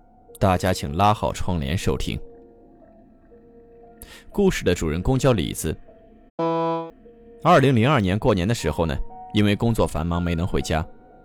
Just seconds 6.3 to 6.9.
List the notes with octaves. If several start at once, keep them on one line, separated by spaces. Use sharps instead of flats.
E3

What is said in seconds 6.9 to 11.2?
二零零二年过年的时候呢，因为工作繁忙没能回家，